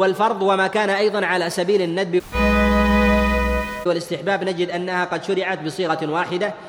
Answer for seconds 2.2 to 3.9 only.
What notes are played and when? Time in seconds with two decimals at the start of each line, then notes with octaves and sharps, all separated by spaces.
2.34 B1 G#3 B4 D#5